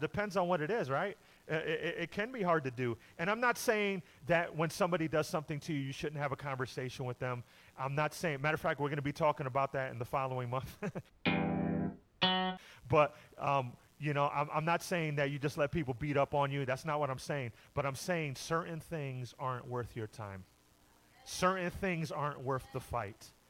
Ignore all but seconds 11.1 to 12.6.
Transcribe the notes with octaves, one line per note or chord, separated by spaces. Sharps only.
E2 G2
F#3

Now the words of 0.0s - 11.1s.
Depends on what it is, right? Uh, it, it, it, can be hard to do. And I'm not saying that when somebody does something to you, you shouldn't have a conversation with them. I'm not saying, matter of fact, we're going to be talking about that in the following month.